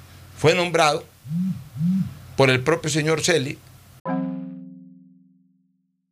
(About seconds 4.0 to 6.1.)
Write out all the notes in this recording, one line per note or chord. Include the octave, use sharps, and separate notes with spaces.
E3 F#3 C4 F#5